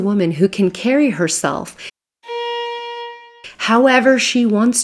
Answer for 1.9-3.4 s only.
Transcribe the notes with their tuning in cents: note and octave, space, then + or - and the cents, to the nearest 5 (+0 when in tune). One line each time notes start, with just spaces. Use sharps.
A#4 +30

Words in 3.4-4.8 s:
however she wants